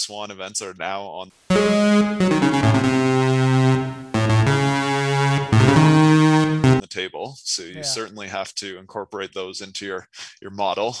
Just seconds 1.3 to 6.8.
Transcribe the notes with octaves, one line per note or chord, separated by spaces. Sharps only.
F#3
G#3
F#3
D#3
C#3
C#3
A2
C3
C3
A2
A2
C#3
A2
C3
C#3
D#3
C3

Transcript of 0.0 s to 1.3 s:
swan events are now on